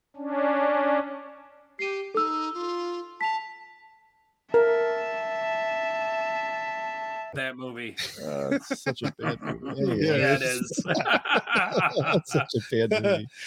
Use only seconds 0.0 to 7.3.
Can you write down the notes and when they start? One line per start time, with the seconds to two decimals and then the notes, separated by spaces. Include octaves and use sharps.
0.16 C#4 D4
1.79 G4 C7 D#7
2.14 D#4 A4 E6
2.54 F4
3.21 A5 B6 F7
4.54 A#4 E5 A5